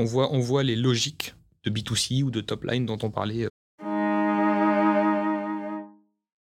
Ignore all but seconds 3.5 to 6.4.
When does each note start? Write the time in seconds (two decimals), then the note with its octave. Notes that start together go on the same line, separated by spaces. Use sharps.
3.83 G#3 D#4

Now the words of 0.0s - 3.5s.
on voit on voit les logiques de B2C ou de top line dont on parlait